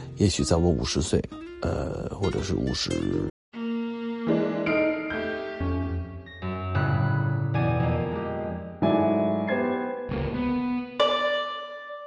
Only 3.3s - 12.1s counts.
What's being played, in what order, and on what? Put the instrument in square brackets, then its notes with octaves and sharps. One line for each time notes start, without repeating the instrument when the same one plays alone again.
[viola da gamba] A#3
[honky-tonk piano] E3 G#3 D4
[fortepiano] D#4 A4 [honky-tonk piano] F6 C7 D7
[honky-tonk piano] A3 G6 [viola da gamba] G4
[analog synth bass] F2 [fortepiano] C#4
[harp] A#6
F#2
G1 A2 C#3 B5 F#6
E2 B2 G4 D5 G#5 D#7
F2 A#3
G#3 G4
[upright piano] G#2 F#3 A3 E4 D5 G#5
B3 G4 C5 G#6 C7
[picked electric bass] D1 C#2 A#3
B3
[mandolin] D5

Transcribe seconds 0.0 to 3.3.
也许在我五十岁，呃，或者是五十